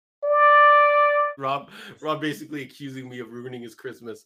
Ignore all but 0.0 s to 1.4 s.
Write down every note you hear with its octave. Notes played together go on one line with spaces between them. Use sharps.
D5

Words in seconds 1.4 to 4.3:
Rob Rob basically accusing me of ruining his Christmas.